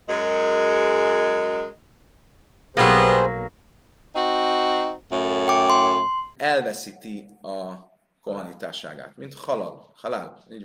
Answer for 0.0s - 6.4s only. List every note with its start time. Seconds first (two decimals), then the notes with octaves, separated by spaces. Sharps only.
0.08 F#2 G#3
2.77 B1 F#3 G3 A#3 B3 G#4 C5
4.16 C4 D#4 F#4
5.12 F#2 A2
5.48 G5 D6
5.70 C6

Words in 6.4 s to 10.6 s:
elveszíti a kohanitásságát, mint halal, halál, így